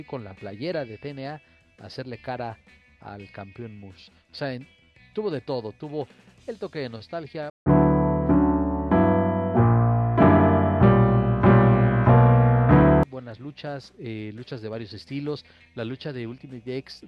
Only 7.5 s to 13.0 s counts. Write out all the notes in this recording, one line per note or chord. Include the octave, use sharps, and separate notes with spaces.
D2 D3 F#3 B3 E4
D2 D3 F#3 C#4
G2 F#3 B3 E4
A#1 A#2 A#3
F#2 D3 G3 A#3 E4
B1 A#2 G3
B1 A#2 G3
B1 B2 A#3
D2 D3 F#3 B3 E4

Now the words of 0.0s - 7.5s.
y con la playera de TNA a hacerle cara al campeón Moose. O sea, tuvo de todo, tuvo el toque de nostalgia,